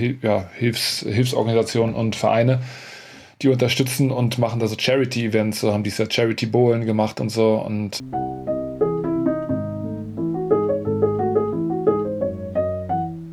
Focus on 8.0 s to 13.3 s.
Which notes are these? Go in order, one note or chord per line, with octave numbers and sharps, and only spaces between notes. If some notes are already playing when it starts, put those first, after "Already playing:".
Already playing: C3
C2 F#5
C2 D#5
E3 G#4
E4
C3
D#4
G#1 D#4
A3
E3 E4
F#4
G#2 G#4
C#5
G#1 A4
G#4
A3 F#4
G#4
E3 E4
F#4
G#2 G#4
C5
F#2 C#5
F#2 D#5
E3 F#5